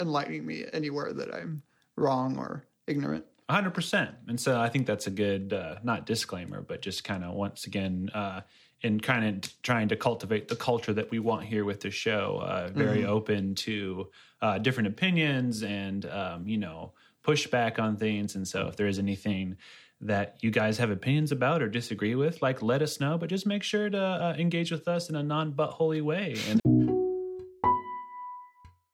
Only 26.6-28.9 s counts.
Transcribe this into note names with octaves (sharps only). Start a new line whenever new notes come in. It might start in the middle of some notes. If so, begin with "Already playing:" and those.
B1
F#4
B5